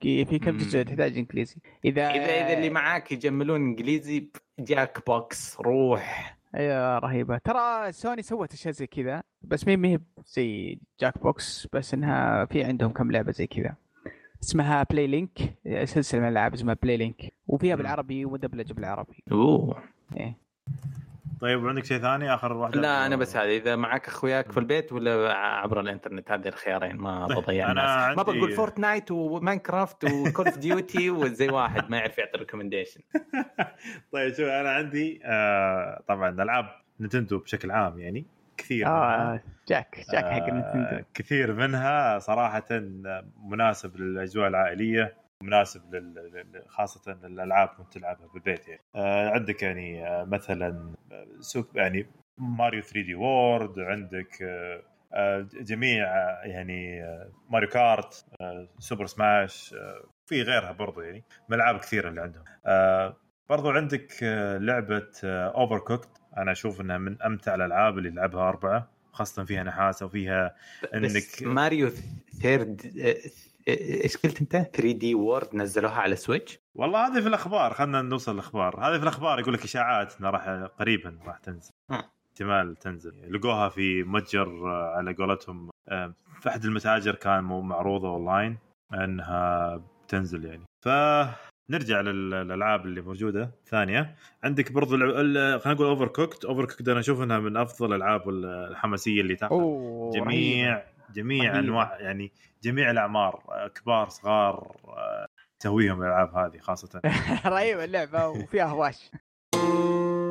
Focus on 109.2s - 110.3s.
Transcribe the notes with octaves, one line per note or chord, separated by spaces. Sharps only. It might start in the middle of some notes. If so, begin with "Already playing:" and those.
F3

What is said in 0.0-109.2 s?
في, في كم. جزء تحتاج إنجليزي؟ إذا إذا إذا اللي معاك يجملون إنجليزي Jackbox روح. أيوه رهيبة. ترى سوني سوت أشياء زي كذا بس مين مين زي Jackbox بس إنها في عندهم كم لعبة زي كذا. اسمها PlayLink سلسلة من الألعاب اسمها PlayLink وفيها. بالعربي ومدبلجه بالعربي أوه. إيه. طيب وعندك شيء ثاني؟ آخر واحدة؟ لا أنا بس هذه إذا معك أخوياك في البيت ولا عبر الإنترنت؟ هذه الخيارين ما طيب، بضيع أنا الناس. ما عندي- بقول Fortnite و Minecraft و Call of Duty وزي واحد ما يعرف يعطي recommendation طيب شوف أنا عندي آه طبعا العاب Nintendo بشكل عام يعني كثير. آه جاك جاك حق آه، كثير منها صراحة مناسب للأجواء العائلية. مناسب لل... خاصة الألعاب كنت تلعبها بالبيت يعني. آه عندك يعني آه مثلا آه، سوق يعني Mario 3D World عندك جميع يعني Mario Kart آه، Super Smash آه، في غيرها برضو يعني من الألعاب كثيرة اللي عندهم. آه، برضو عندك لعبة Overcooked أنا أشوف أنها من أمتع الألعاب اللي لعبها أربعة خاصة فيها نحاسة وفيها بس إنك- Mario third إيش قلت أنت؟ 3D World نزلوها على Switch والله هذه في الأخبار خلينا نوصل الأخبار. هذه في الأخبار يقول لك إشاعات إنها راح قريبا راح تنزل. احتمال تنزل. لقوها في متجر آه، على قولتهم آه، في أحد المتاجر كان مو- معروضة أونلاين إنها بتنزل يعني. ف نرجع لل- للألعاب اللي موجودة. ثانية عندك برضو خلينا نقول Overcooked Overcooked أنا أشوف إنها من أفضل الألعاب الحماسية اللي أوه جميع جميع. أنواع يعني جميع الأعمار آه، كبار صغار آه، تسويهم الألعاب هذه خاصة. رهيبه اللعبة وفيها هواش.